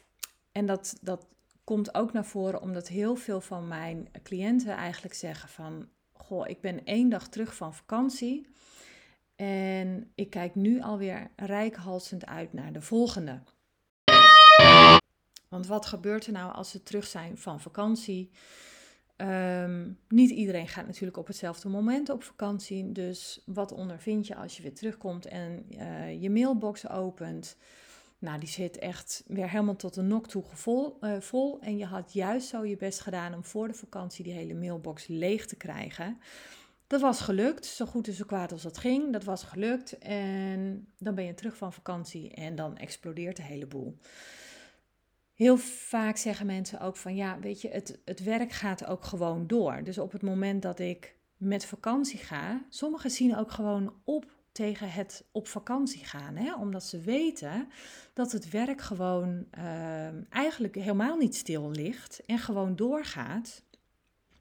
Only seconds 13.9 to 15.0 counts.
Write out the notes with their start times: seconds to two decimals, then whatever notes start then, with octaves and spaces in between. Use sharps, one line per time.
14.09 D#5
14.60 E2 D5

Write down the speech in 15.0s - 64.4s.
Want wat gebeurt er nou als ze terug zijn van vakantie? Um, niet iedereen gaat natuurlijk op hetzelfde moment op vakantie. Dus wat ondervind je als je weer terugkomt en uh, je mailbox opent? Nou, die zit echt weer helemaal tot de nok toe vol, uh, vol. En je had juist zo je best gedaan om voor de vakantie die hele mailbox leeg te krijgen. Dat was gelukt, zo goed en zo kwaad als dat ging. Dat was gelukt. En dan ben je terug van vakantie en dan explodeert de hele boel. Heel vaak zeggen mensen ook van ja, weet je, het, het werk gaat ook gewoon door. Dus op het moment dat ik met vakantie ga, sommigen zien ook gewoon op tegen het op vakantie gaan. Hè? Omdat ze weten dat het werk gewoon uh, eigenlijk helemaal niet stil ligt en gewoon doorgaat.